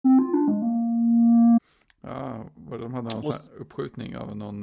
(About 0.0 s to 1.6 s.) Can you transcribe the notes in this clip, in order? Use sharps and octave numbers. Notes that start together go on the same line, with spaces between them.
C4
F4
D4
G#3
A#3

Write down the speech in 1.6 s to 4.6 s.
Ja, vad de hade någon Och- uppskjutning av någon...